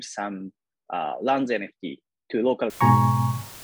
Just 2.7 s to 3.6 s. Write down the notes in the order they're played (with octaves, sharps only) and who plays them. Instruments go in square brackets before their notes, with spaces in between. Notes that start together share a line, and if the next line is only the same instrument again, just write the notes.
[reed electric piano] G#2 B2 G#5 A#5 C#6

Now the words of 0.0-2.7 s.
some uh, lands NFT to local